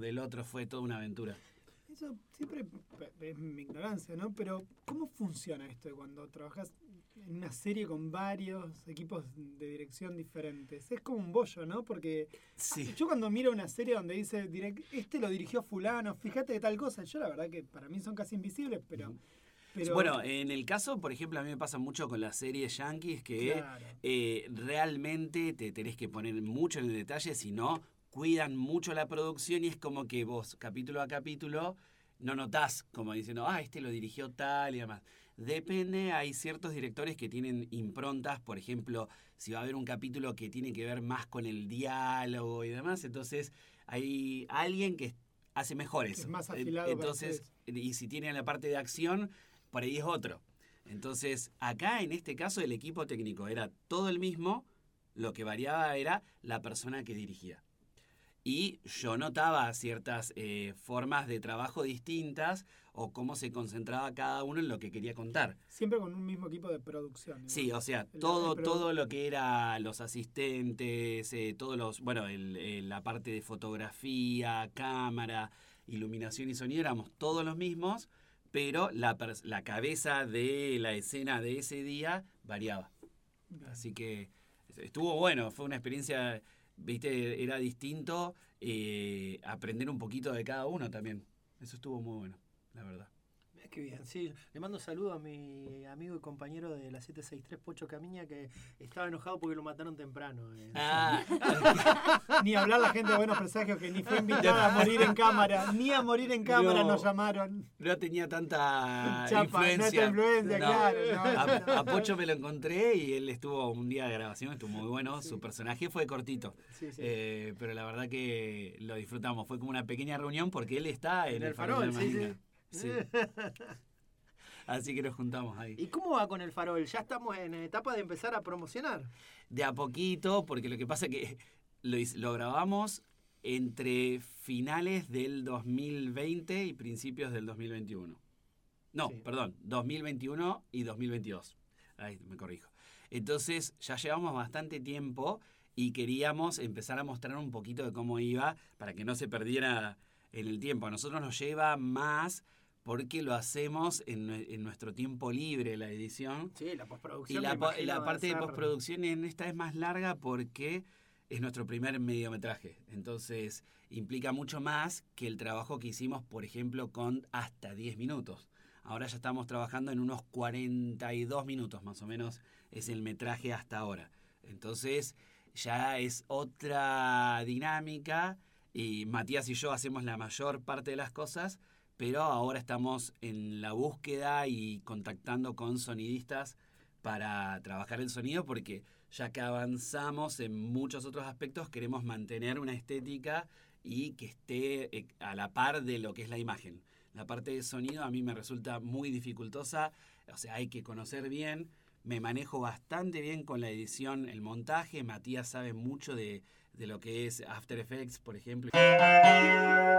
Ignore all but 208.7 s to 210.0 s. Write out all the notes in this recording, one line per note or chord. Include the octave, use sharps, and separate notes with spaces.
E3 C5
F5
F3
F5
F#3 G#4
D#4
G#4
C#5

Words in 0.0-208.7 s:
del otro, fue toda una aventura. Eso siempre es mi ignorancia, ¿no? Pero ¿cómo funciona esto de cuando trabajas en una serie con varios equipos de dirección diferentes? Es como un bollo, ¿no? Porque yo cuando miro una serie donde dice, este lo dirigió fulano, fíjate de tal cosa, yo la verdad que para mí son casi invisibles, pero... Bueno, en el caso, por ejemplo, a mí me pasa mucho con las series yankees que eh, realmente te tenés que poner mucho en el detalle, si no, cuidan mucho la producción y es como que vos, capítulo a capítulo, no notás como diciendo, ah, este lo dirigió tal y demás. Depende, hay ciertos directores que tienen improntas, por ejemplo, si va a haber un capítulo que tiene que ver más con el diálogo y demás, entonces hay alguien que hace mejor eso. Es más afilado. Entonces, y si tiene la parte de acción, por ahí es otro. Entonces, acá en este caso el equipo técnico era todo el mismo, lo que variaba era la persona que dirigía y yo notaba ciertas eh, formas de trabajo distintas o cómo se concentraba cada uno en lo que quería contar. Siempre con un mismo equipo de producción. Sí, o sea, todo, todo lo que era los asistentes, eh, todos los, bueno, el, la parte de fotografía, cámara, iluminación y sonido, éramos todos los mismos, pero la, la cabeza de la escena de ese día variaba. Así que estuvo bueno, fue una experiencia viste, era distinto eh, aprender un poquito de cada uno también. Eso estuvo muy bueno, la verdad. Qué bien, sí. Le mando un saludo a mi amigo y compañero de la 763, Pocho Camiña, que estaba enojado porque lo mataron temprano. Eh. Ah. ni hablar la gente de Buenos Presagios, que ni fue invitada a morir en cámara, ni a morir en cámara nos llamaron. No tenía tanta influencia. claro. A, Pocho me lo encontré y él estuvo un día de grabación, estuvo muy bueno. Su personaje fue cortito, eh, pero la verdad que lo disfrutamos. Fue como una pequeña reunión porque él está en, el, farol, de Sí. Así que nos juntamos ahí. ¿Y cómo va con el farol? ¿Ya estamos en etapa de empezar a promocionar? De a poquito, porque lo que pasa es que lo, lo grabamos entre finales del 2020 y principios del 2021. No, perdón, 2021 y 2022. Ahí me corrijo. Entonces ya llevamos bastante tiempo y queríamos empezar a mostrar un poquito de cómo iba para que no se perdiera en el tiempo. A nosotros nos lleva más porque lo hacemos en, nuestro tiempo libre, la edición. Sí, la postproducción. Y la, parte de postproducción en esta es más larga porque es nuestro primer mediometraje. Entonces implica mucho más que el trabajo que hicimos, por ejemplo, con hasta 10 minutos. Ahora ya estamos trabajando en unos 42 minutos más o menos es el metraje hasta ahora. Entonces ya es otra dinámica y Matías y yo hacemos la mayor parte de las cosas, pero ahora estamos en la búsqueda y contactando con sonidistas para trabajar el sonido porque ya que avanzamos en muchos otros aspectos queremos mantener una estética y que esté eh, a la par de lo que es la imagen. La parte de sonido a mí me resulta muy dificultosa, o sea, hay que conocer bien. Me manejo bastante bien con la edición, el montaje. Matías sabe mucho de, de lo que es After Effects, por ejemplo,